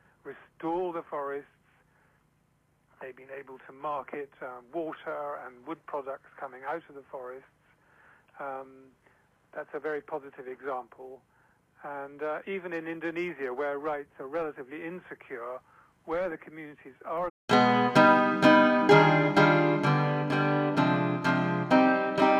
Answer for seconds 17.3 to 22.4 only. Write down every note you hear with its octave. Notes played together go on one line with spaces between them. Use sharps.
B2 G#3 B3
G3 B3 D#4
G3 B3 D#4
D#3 G3 D4 F4 G#4
D#3 G3 D4 F4 G#4
D3 G3 B3
D3 G3 B3
C3 F3 G#3 D4
C3 F3 G#3 D4
G3 C4 D#4 G4
G3 C4 D#4 G4